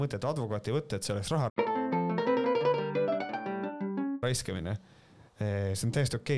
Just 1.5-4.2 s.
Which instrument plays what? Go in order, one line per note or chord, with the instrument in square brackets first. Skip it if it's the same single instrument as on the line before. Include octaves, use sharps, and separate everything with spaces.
[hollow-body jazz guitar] A2 A#4
A4
C4
F3 A4
A3
A#4
C4 B4
A#4
A#3 B4
A#4
D3 B4
G3 A#4
D4 B4
E5
D4
F#5
A2 G5
G3
D4
G3
C#4